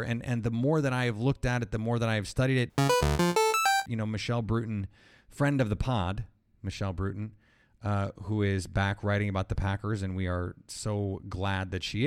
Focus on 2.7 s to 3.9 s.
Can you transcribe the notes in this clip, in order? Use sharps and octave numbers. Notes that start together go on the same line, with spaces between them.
C#3
B4
D2
F3
A4
E6
G5